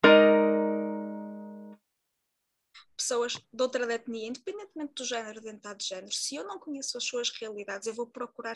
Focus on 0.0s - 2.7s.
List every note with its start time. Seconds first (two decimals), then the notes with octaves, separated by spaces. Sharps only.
0.03 G#3 D#4 A#4 D5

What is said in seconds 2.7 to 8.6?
Pessoas de outra etnia, independentemente do género, de identidade de género, se eu não conheço as suas realidades, eu vou procurar